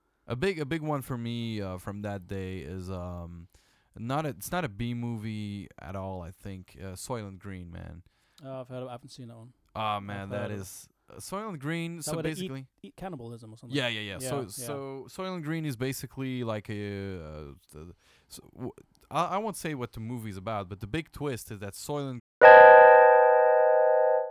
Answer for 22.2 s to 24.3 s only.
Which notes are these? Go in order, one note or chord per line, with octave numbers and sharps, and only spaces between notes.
B4 C5 D#5 G5 A5 G#6